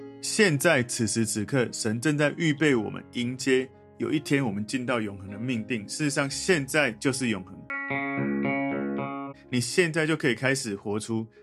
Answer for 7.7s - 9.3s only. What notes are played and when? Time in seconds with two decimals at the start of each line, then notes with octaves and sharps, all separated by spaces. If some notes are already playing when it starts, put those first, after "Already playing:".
Already playing: C#4
7.90 C#3
8.18 C#2
8.45 C#3
8.71 C#2
8.98 C#3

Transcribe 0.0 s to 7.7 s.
现在此时此刻，神正在预备我们迎接有一天我们进到永恒的命定。事实上，现在就是永恒，